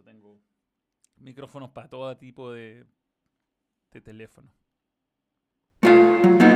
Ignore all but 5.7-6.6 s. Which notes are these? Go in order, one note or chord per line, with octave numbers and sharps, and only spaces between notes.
A3 F4 F5
F#3
F#3 A#3 B3 D#4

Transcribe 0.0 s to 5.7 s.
Tengo micrófonos para todo tipo de de teléfono.